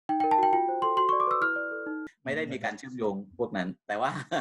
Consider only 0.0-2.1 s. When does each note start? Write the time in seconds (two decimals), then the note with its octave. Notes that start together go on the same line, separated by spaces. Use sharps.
0.09 D#4 G5
0.20 A#4 G5
0.31 A5
0.38 F#4 G5
0.53 F4 G5
0.69 C5
0.82 A4 C6
0.97 F#4 C6
1.09 D5 C#6
1.20 D6
1.27 B4 E6
1.41 E4 F6
1.56 D5
1.71 A4
1.86 D#4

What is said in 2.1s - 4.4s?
ไม่ได้มีการเชื่อมโยงพวกนั้น แต่ว่า